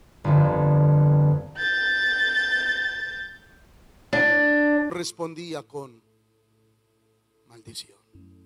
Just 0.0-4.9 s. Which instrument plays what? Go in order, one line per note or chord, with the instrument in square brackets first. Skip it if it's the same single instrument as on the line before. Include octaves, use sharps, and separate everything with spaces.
[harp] G1 F2
[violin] G6 A6
[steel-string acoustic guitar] D4